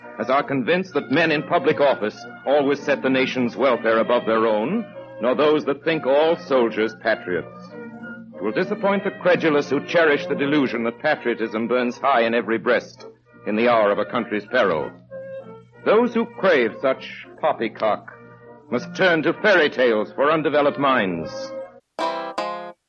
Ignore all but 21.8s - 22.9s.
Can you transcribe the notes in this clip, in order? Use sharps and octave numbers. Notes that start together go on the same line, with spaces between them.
E3 G3 C4 E4
F3 G#3